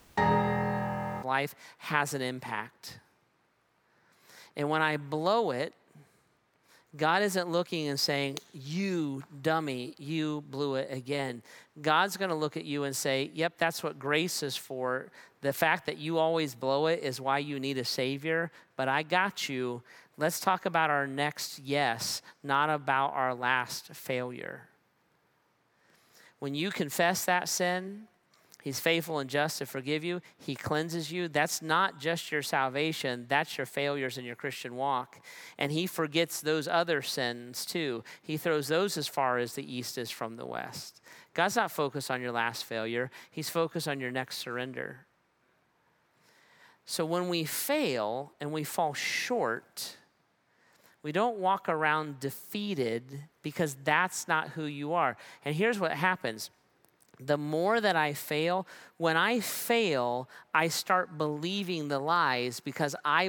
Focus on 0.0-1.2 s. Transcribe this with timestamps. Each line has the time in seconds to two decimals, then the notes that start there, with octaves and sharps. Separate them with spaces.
0.17 E1 G#4 A#5 A#6